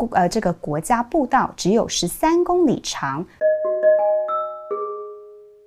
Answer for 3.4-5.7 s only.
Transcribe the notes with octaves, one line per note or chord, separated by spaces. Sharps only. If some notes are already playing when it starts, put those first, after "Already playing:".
D#5
F#4
D#5
G#5
E6
G#4